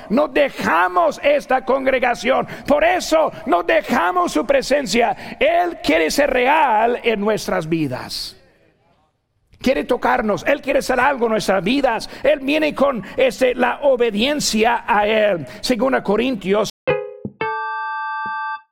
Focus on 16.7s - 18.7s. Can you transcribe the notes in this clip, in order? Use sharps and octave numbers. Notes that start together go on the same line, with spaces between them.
G#4 B4 C5
A4 A5 D6 G6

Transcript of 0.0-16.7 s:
no dejamos esta congregación. Por eso no dejamos su presencia. Él quiere ser real en nuestras vidas. quiere tocarnos, Él quiere hacer algo en nuestras vidas. Él viene con este, la obediencia a Él. Según Corintios